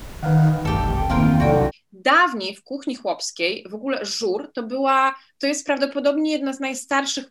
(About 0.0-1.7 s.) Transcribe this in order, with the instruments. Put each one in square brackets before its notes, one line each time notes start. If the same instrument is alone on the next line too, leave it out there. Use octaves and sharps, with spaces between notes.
[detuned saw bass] D#3 [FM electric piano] B4 F5 F#5
[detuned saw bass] F1 [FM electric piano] B1 E2 G2 [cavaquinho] G4 A4
[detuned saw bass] E2 [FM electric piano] D#3 A#3 C4 [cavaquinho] F4 A#4 G5
[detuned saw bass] C2 [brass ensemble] D3 F#3 [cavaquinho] F#4 G5